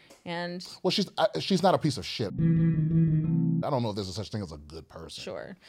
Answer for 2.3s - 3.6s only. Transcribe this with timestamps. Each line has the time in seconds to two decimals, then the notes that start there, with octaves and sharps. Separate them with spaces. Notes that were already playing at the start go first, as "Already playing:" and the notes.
Already playing: C3 F#3 A3 C4
2.38 E3
2.56 E3
2.74 D#3
2.91 E3
3.07 D#3
3.24 C3 E3 F#3 A3 C4